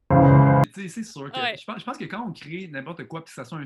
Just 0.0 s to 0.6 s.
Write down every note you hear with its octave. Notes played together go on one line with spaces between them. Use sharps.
C#2 C#3 E3 C5
C5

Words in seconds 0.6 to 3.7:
Tu sais, c'est sûr que. Ouais. Je, pense, je pense que quand on crée n'importe quoi, puis que ce soit un